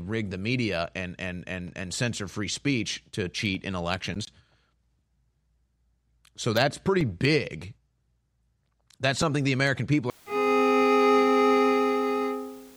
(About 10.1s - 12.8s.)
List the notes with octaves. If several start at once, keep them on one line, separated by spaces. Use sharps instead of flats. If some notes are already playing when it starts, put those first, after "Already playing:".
C4 G#4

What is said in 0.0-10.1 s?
rigged the media and, and, and, and censor free speech to cheat in elections. So that's pretty big. That's something the American people